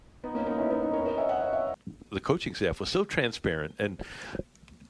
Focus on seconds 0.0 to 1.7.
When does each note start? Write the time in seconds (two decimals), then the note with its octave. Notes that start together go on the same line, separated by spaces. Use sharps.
0.24 B3 D#4
0.35 A#3 C#4
0.47 B3 D#4
0.58 C#4 E4
0.70 B3 D#4
0.82 B3 D#4
0.93 A#4 C#5
1.06 B4 D#5
1.17 C#5 E5
1.29 D#5 F#5
1.41 C#5 E5
1.53 C#5 E5